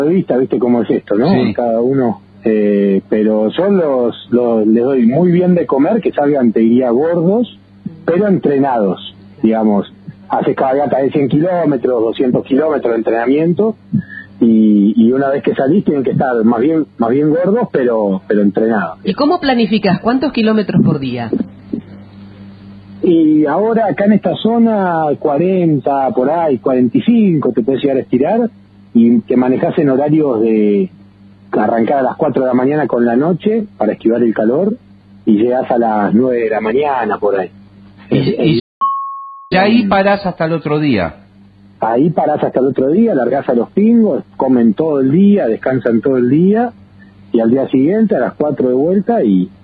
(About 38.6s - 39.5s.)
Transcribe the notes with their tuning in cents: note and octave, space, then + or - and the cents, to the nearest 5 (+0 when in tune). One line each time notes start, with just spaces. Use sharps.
C#6 -20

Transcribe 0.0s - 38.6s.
de vista, viste cómo es esto, ¿no? Sí. Cada uno. Eh, pero yo los, los, les doy muy bien de comer, que salgan, te diría, gordos, pero entrenados, digamos. Haces cabalgata de 100 kilómetros, 200 kilómetros de entrenamiento, y, y una vez que salís tienen que estar más bien más bien gordos, pero pero entrenados. ¿Y cómo planificas? ¿Cuántos kilómetros por día? Y ahora acá en esta zona, 40 por ahí, 45 te puedes llegar a estirar y te manejas en horarios de arrancar a las 4 de la mañana con la noche para esquivar el calor y llegas a las 9 de la mañana por ahí. y, y